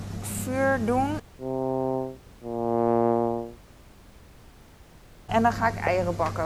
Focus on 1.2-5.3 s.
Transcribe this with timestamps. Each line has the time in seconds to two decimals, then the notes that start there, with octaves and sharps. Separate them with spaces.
1.41 C3
2.44 A#2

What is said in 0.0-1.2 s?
vuur doen